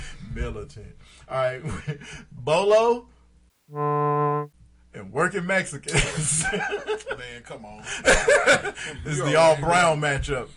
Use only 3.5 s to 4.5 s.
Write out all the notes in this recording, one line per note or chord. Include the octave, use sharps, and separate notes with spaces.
D3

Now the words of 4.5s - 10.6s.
and working Mexicans Man, come on. This is the all brown matchup.